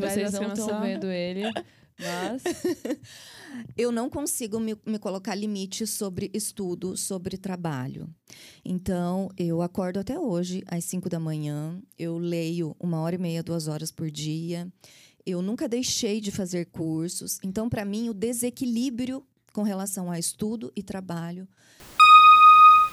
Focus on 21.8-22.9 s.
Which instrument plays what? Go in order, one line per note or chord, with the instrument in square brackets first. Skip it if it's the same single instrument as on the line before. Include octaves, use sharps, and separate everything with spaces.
[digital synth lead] D#6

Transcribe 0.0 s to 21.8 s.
Vocês não estão vendo ele. Mas. eu não consigo me, me colocar limites sobre estudo, sobre trabalho. Então, eu acordo até hoje, às 5 da manhã. Eu leio uma hora e meia, duas horas por dia. Eu nunca deixei de fazer cursos. Então, para mim, o desequilíbrio com relação a estudo e trabalho